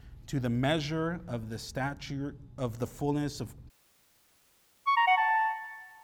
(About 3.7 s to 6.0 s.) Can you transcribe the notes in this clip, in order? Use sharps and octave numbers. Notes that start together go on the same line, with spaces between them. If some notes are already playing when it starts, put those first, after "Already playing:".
C#6
A#5
F#5
A5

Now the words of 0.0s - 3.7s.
to the measure of the stature of the fullness of,